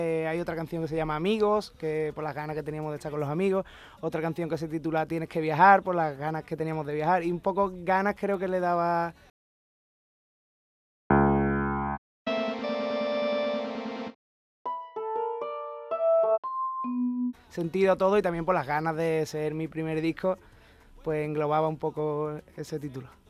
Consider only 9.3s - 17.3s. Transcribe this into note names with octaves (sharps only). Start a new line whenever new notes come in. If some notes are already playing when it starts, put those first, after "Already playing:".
C#2
A3 A#3 C4 E5
D5
B5
A4
A#4
D5
E5
A3
C6
B3